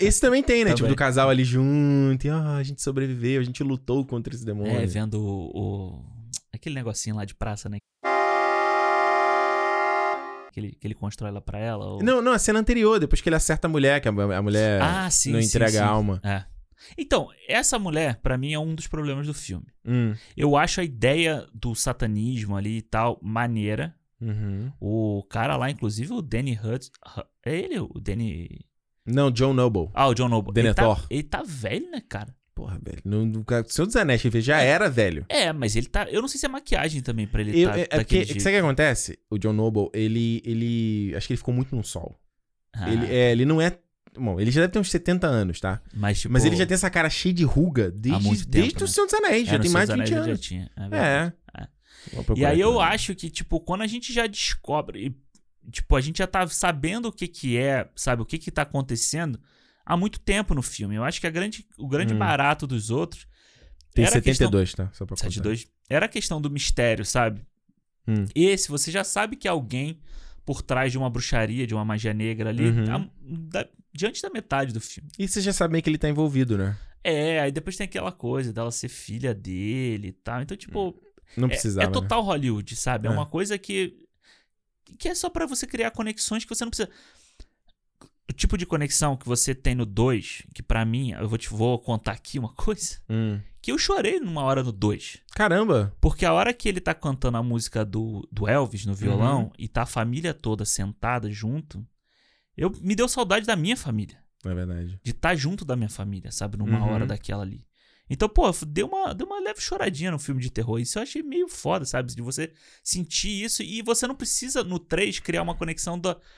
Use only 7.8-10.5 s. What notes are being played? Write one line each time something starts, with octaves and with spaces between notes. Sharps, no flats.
C#4 F4 G4 D#5 F5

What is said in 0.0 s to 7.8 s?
Esse também tem, né? Tipo, Também. do casal ali junto. E, ó, a gente sobreviveu, a gente lutou contra esse demônio. É, vendo o, o- Aquele negocinho lá de praça, né?